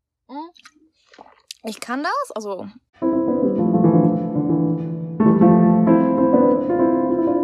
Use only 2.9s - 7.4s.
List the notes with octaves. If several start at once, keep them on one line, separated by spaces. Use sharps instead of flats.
C4 E4
C4 E4
B3 D4
G3 B3
F3 A3
F3 A3
E3
D3 F3
E3
D3
E3
A3
E3 G3
F3 A3
C4 E4
C4 E4
B3 D4
F4
C4 E4
F4
E4
D4 F4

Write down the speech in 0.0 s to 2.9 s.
Mhm. Ich kann das, also